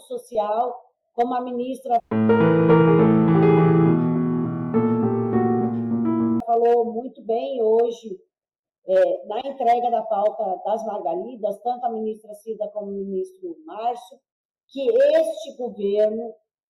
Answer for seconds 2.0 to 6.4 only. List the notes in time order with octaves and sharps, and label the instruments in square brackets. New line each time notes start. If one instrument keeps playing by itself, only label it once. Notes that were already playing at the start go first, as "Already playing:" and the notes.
[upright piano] A2
A#4
E3 B4
E3 A#4
G#4
A2 A4
E3
G4
G#4
E3
B2
B2
B2
A#2 A4
A#2 G4
A#2 F#4
A#2
A#2
E4
A#2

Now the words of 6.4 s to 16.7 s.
falou muito bem hoje, é, na entrega da pauta das Margaridas, tanto a ministra Cida como o ministro Márcio, que este governo